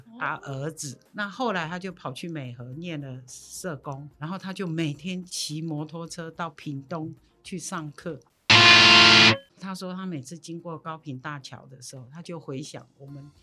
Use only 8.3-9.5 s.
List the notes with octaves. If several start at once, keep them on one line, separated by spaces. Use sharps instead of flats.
A2 F4